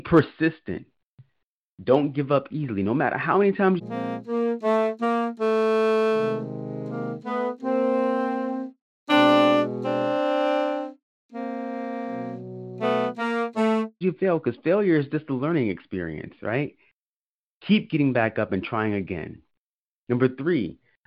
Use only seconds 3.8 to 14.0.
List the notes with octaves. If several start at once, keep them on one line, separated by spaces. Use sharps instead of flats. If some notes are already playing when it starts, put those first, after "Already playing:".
Already playing: A#2 F3 G#3
A#3 C4
A#3
A3
A#3
A3
C3 D#3 G#3
A#3
A3 B3
A#3 C4
B2 G#3 C4 D4
C4 D4
A#3 C4
B2 F#3
A3 B3
A#3
A3